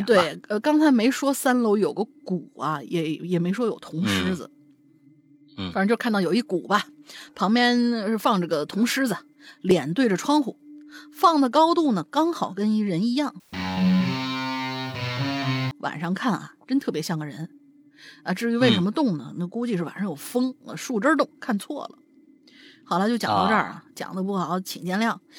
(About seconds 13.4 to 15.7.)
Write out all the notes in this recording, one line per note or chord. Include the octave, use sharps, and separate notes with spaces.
F#2
F#2
C3
B2
C#3
C3